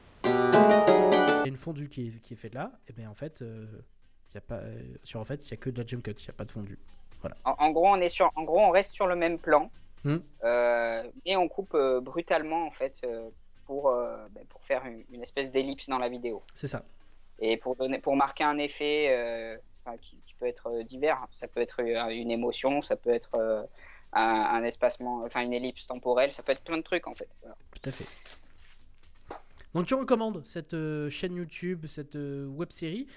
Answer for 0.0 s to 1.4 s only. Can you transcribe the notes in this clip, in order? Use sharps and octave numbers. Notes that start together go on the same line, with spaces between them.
B2 G4 D6
G#3 A3 B4 A5
A#4 D#5
F#3 G3 D#4 G#4
D4 B4 F#5 G5
A4 A5